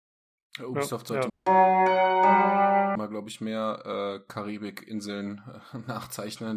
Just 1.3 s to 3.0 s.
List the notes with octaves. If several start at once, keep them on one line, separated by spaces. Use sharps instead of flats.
F#3
F#5
G3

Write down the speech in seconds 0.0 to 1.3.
Ubisoft sollte ja.